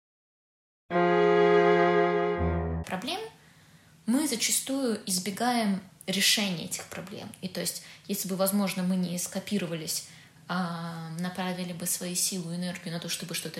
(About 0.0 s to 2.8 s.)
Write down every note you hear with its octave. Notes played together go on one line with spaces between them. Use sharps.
F3 G#4
E2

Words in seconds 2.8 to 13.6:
проблем, мы зачастую избегаем решения этих проблем. И то есть, если бы, возможно, мы не скопировались а, направили бы свои силы и энергию на то, чтобы что-то